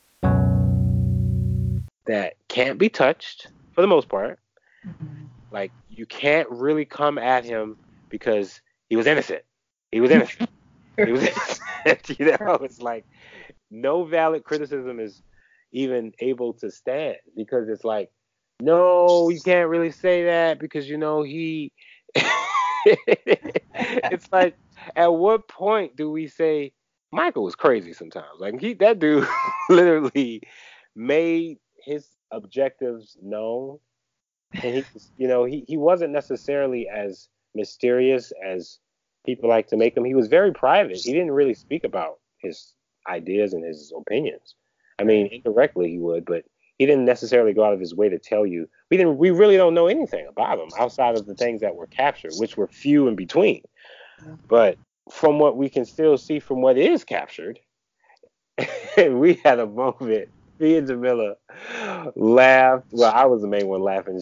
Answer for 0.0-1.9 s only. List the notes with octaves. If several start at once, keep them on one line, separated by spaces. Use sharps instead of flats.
C#2 F#2 B2 F#3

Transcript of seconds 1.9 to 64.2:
that can't be touched for the most part. Mm-hmm. Like you can't really come at him because he was innocent. He was innocent. he was innocent. you know, it's like no valid criticism is even able to stand because it's like, no, you can't really say that because you know he. it's like, at what point do we say Michael was crazy sometimes. Like he, that dude, literally made his objectives known, and he, you know, he he wasn't necessarily as mysterious as people like to make him. He was very private. He didn't really speak about his ideas and his opinions. I mean, indirectly he would, but he didn't necessarily go out of his way to tell you. We didn't. We really don't know anything about him outside of the things that were captured, which were few in between. But from what we can still see from what is captured, we had a moment. Me and Jamilah laughed. Well, I was the main one laughing.